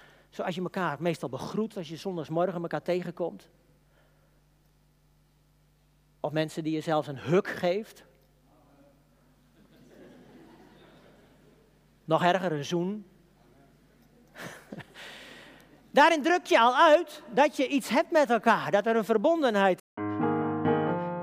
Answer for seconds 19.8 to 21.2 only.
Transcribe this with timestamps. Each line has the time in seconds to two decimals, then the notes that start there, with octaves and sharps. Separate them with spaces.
19.97 G#2
20.19 D#3 A#3 G#4
20.42 G#2
20.65 D#3 A#3 G#4
20.87 F3